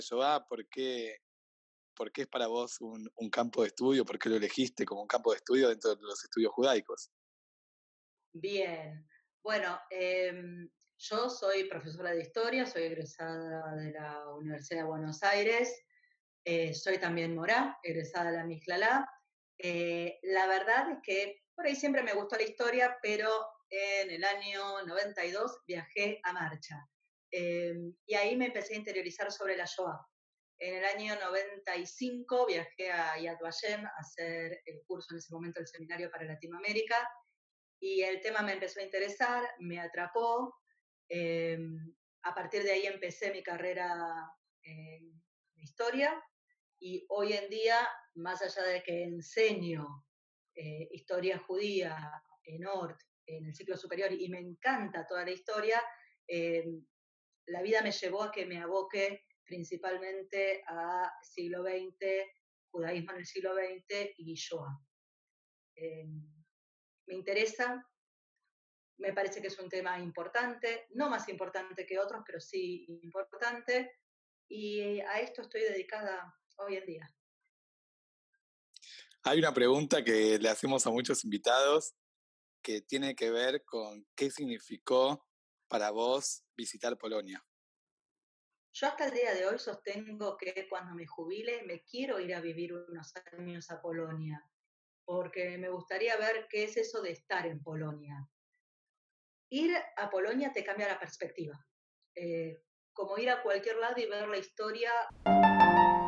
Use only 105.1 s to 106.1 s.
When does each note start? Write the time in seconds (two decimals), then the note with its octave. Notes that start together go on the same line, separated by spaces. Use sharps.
105.26 G2 F5
105.43 A5
105.59 F3 A5
105.77 A#5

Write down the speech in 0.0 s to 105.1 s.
Shoah, por qué, por qué es para vos un, un campo de estudio, por qué lo elegiste como un campo de estudio dentro de los estudios judaicos. Bien, bueno, em, yo soy profesora de historia, soy egresada de la Universidad de Buenos Aires, eh, soy también morá, egresada de la Mislalá. Eh, la verdad es que por ahí siempre me gustó la historia, pero en el año 92 viajé a Marcha em, y ahí me empecé a interiorizar sobre la Shoah. En el año 95 viajé a Yad Vashem a hacer el curso en ese momento del Seminario para Latinoamérica y el tema me empezó a interesar, me atrapó. Em, a partir de ahí empecé mi carrera en historia y hoy en día, más allá de que enseño eh, historia judía en ORT, en el ciclo superior, y me encanta toda la historia, em, la vida me llevó a que me aboque principalmente a siglo XX, judaísmo en el siglo XX y Shoah. Em, me interesa, me parece que es un tema importante, no más importante que otros, pero sí importante, y a esto estoy dedicada hoy en día. Hay una pregunta que le hacemos a muchos invitados que tiene que ver con qué significó para vos visitar Polonia. Yo hasta el día de hoy sostengo que cuando me jubile me quiero ir a vivir unos años a Polonia porque me gustaría ver qué es eso de estar en Polonia. Ir a Polonia te cambia la perspectiva, eh, como ir a cualquier lado y ver la historia